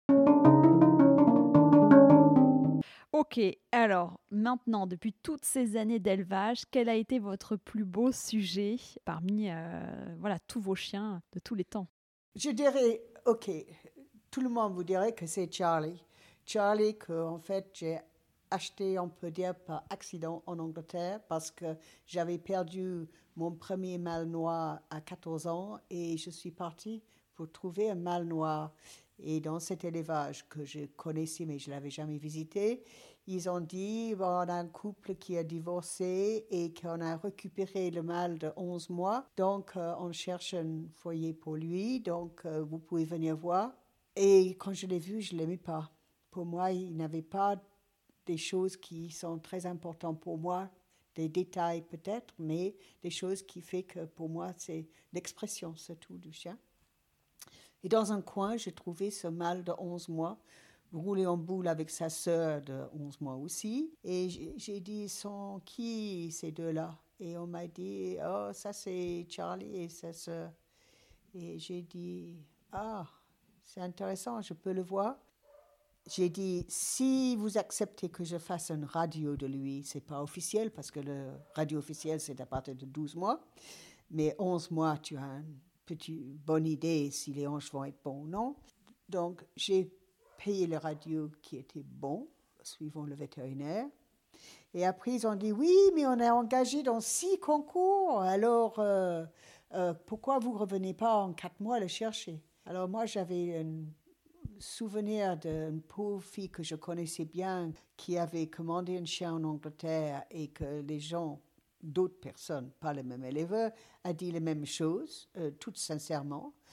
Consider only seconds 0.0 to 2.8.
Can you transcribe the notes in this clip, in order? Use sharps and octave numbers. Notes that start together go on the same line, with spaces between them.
C#4
A#3
D4
C#3 D#4
E4
F3
D#4
C#4
D4
A#3
D4
D#3 D4
D4
G#3
C#4
D#3 D4
C4
D#3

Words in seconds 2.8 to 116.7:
Ok, alors maintenant, depuis toutes ces années d'élevage, quel a été votre plus beau sujet parmi euh, voilà tous vos chiens de tous les temps? Je dirais, ok, tout le monde vous dirait que c'est Charlie. Charlie, que en fait j'ai acheté, on peut dire, par accident en Angleterre parce que j'avais perdu mon premier mâle noir à 14 ans et je suis partie pour trouver un mâle noir. Et dans cet élevage que je connaissais mais je ne l'avais jamais visité, ils ont dit on a un couple qui a divorcé et qu'on a récupéré le mâle de 11 mois. Donc euh, on cherche un foyer pour lui. Donc euh, vous pouvez venir voir. Et quand je l'ai vu, je ne l'aimais pas. Pour moi, il n'avait pas des choses qui sont très importantes pour moi, des détails peut-être, mais des choses qui font que pour moi, c'est l'expression, c'est tout du chien. Et dans un coin, j'ai trouvé ce mâle de 11 mois roulé en boule avec sa sœur de 11 mois aussi. Et j'ai dit, sont qui ces deux-là? Et on m'a dit, oh, ça c'est Charlie et sa sœur. Et j'ai dit, ah, c'est intéressant, je peux le voir. J'ai dit, si vous acceptez que je fasse une radio de lui, c'est pas officiel parce que le radio officiel c'est à partir de 12 mois, mais 11 mois, tu as une petite bonne idée si les hanches vont être bonnes ou non. Donc, j'ai payé le radio qui était bon, suivant le vétérinaire. Et après, ils ont dit oui, mais on est engagé dans six concours. Alors, euh, euh, pourquoi vous revenez pas en quatre mois le chercher? Alors moi, j'avais un souvenir d'une pauvre fille que je connaissais bien qui avait commandé un chien en Angleterre et que les gens d'autres personnes, pas le même élève, a dit les mêmes choses, euh, toutes sincèrement.